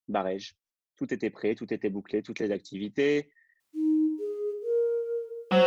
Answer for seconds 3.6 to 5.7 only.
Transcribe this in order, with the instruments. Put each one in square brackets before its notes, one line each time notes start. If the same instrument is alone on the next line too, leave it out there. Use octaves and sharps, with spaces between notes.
[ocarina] D#4
G#4
A#4
[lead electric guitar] F#3 [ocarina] C5